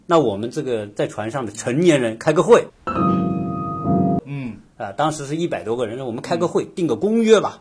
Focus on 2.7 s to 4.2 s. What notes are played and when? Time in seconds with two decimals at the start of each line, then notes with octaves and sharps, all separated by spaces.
2.87 E6
2.95 G#1 F#2 C#3 E3 D#6
3.84 G#1 F#2 C#3 E3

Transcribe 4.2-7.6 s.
嗯。啊，当时是一百多个人，我们开个会定个公约吧。